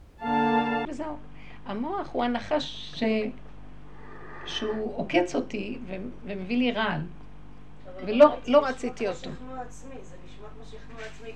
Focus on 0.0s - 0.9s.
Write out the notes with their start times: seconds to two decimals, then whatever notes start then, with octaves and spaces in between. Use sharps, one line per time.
0.21 D3 A#3 F5 A5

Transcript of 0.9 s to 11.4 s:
וזהו. המוח הוא הנחש ש... שהוא עוקץ אותי ו... ומביא לי רעל. ולא- רציתי לא לשמוע רציתי כמו אותו. שכנוע עצמי, זה נשמע כמו שכנוע עצמי,